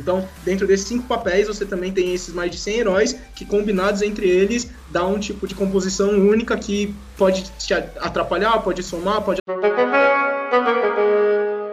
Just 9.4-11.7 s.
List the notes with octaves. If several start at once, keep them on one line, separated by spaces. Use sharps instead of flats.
F#3
G#3
B3
C#4
B3
A#3
G#3
G#3